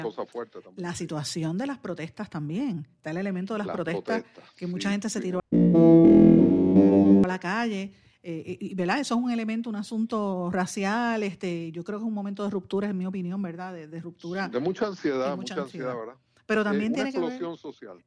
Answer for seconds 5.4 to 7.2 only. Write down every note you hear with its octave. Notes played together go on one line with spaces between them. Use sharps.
A#1
E3
E1
F#2
G2
G2
G2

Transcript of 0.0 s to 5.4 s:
la cosa fuerte también. La situación de las protestas también. Está el elemento de las, Las protestas, protestas, que mucha sí, gente se sí, tiró